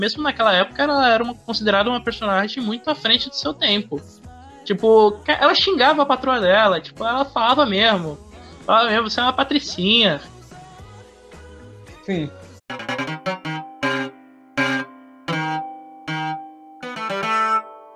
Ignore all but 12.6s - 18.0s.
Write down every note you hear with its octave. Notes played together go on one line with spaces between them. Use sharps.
B2
A2
B2
C3
D#3
F#3
D#3
C3
C3
E3
D#3
D#3
B3
A3
G3
A3